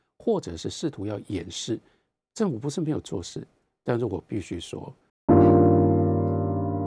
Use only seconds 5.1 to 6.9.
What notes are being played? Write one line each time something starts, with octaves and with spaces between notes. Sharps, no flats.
G2 D#3 A#3 C#4 F4